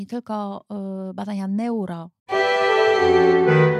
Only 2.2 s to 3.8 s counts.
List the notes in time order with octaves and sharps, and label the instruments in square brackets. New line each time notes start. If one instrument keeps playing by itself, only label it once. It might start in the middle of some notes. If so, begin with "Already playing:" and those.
[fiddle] G4 [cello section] B4 D5 E5
[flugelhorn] A4
[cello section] F2 C#4 A4 [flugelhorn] F#4
[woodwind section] D#3 B4 [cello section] A3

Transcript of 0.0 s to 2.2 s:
nie tylko badania neuro